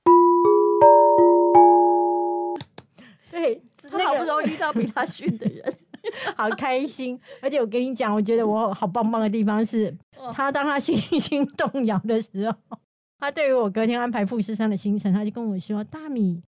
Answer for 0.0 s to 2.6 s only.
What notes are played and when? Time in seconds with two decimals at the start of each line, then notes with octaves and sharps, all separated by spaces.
0.06 F4 B5
0.45 G#4
0.81 D5 A#5
1.18 F4
1.55 F4 G#5